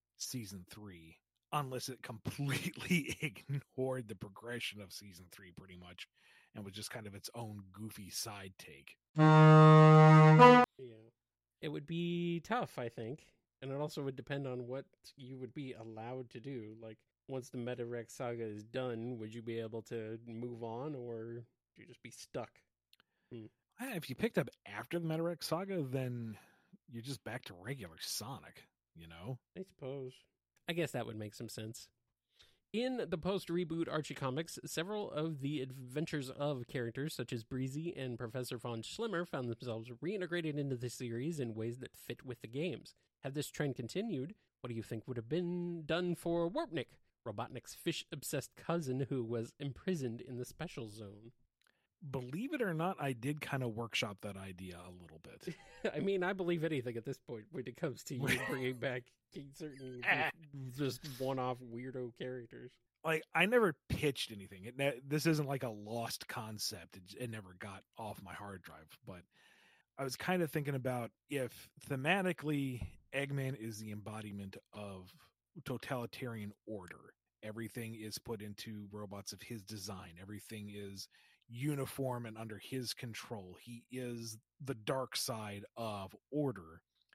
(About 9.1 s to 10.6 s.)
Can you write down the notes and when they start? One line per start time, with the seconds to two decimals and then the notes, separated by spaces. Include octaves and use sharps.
9.18 D#3
10.39 B3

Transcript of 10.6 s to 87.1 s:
Yeah. It would be tough, I think. And it also would depend on what you would be allowed to do. Like, once the Metarex saga is done, would you be able to move on or would you just be stuck? Hmm. If you picked up after the Metarex saga, then you're just back to regular Sonic, you know? I suppose. I guess that would make some sense. In the post reboot Archie comics, several of the adventures of characters such as Breezy and Professor Von Schlimmer found themselves reintegrated into the series in ways that fit with the games. Had this trend continued, what do you think would have been done for Warpnik, Robotnik's fish obsessed cousin who was imprisoned in the special zone? Believe it or not, I did kind of workshop that idea a little bit. I mean, I believe anything at this point when it comes to you bringing back certain just one-off weirdo characters. Like I never pitched anything. It this isn't like a lost concept. It, it never got off my hard drive. But I was kind of thinking about if thematically Eggman is the embodiment of totalitarian order. Everything is put into robots of his design. Everything is uniform and under his control. He is the dark side of order